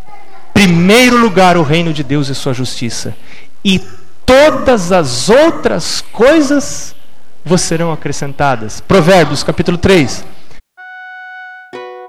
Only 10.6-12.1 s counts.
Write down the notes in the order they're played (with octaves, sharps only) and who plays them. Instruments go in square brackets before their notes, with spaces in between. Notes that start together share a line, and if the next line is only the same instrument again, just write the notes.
[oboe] F#5
[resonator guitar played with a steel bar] F#4 B4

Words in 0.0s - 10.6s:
primeiro lugar o reino de Deus e sua justiça, e todas as outras coisas vos serão acrescentadas. Provérbios, capítulo 3.